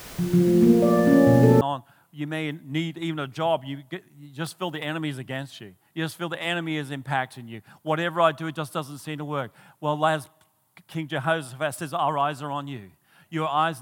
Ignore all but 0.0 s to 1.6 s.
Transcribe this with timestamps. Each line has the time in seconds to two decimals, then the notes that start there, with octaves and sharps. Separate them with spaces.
0.19 F3
0.33 F3
0.47 A3
0.62 A#3
0.82 D5
1.07 C#4
1.27 B2
1.43 A4